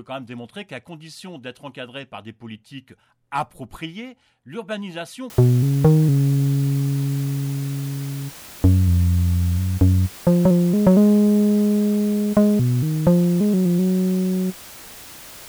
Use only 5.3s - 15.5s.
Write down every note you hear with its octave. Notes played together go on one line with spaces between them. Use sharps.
B2
C#3
D#3
C#3
F#2
F2
F#2
F#2
F3
F#3
F3
G#3
F#3
G#3
G#3
B2
D#3
F3
G#3
F#3
F3
F#3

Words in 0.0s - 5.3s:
quand même démontrer qu'à condition d'être encadrée par des politiques appropriée, l'urbanisation